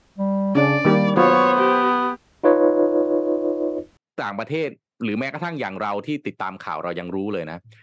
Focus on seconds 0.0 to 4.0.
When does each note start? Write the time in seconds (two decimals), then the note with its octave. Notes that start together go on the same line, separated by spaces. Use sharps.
0.18 G3
0.55 C#3 C#4 D4 D5
0.85 D#3 G3 A#3 G4
1.17 F#3 B3 F4 C5 C#5
1.59 G4
2.44 D#4 F4 B4 C#5 D#5